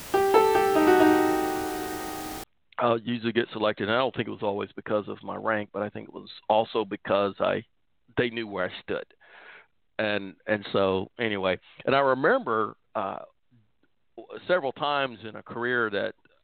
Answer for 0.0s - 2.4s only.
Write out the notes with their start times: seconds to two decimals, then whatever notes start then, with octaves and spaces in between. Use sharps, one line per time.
0.14 G4
0.34 A4
0.55 G4
0.75 D#4
0.87 F#4
1.00 D#4